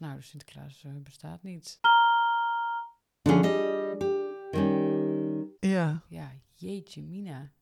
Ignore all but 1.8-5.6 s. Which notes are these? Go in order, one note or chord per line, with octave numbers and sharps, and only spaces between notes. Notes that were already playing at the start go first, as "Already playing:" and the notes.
A#5 F6 G7
D3 F3 C#4 D4 F4 G#4
G3 D#5
G4
D#3 G3 C#4